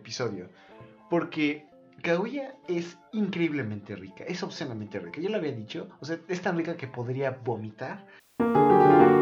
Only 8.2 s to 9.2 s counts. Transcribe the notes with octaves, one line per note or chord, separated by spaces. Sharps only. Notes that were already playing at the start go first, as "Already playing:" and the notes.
A#3
D3 G#4
F#3 G4
G4
D3
F4
A#3 F#4